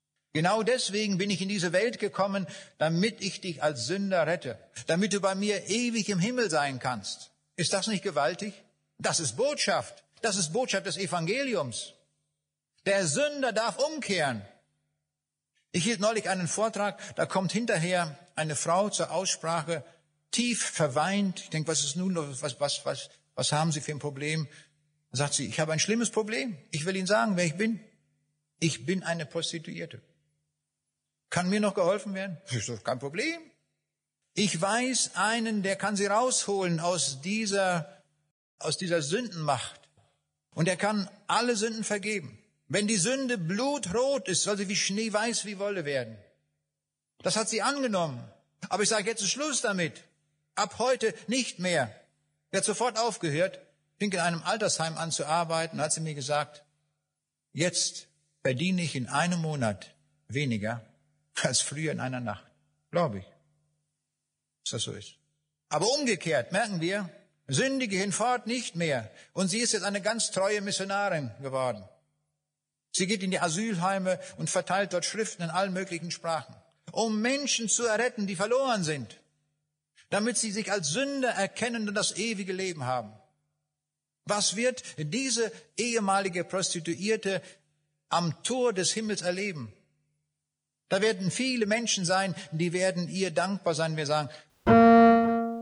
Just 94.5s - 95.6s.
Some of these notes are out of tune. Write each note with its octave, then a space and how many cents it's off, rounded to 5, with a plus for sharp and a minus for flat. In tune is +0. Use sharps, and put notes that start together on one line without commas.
A#3 -20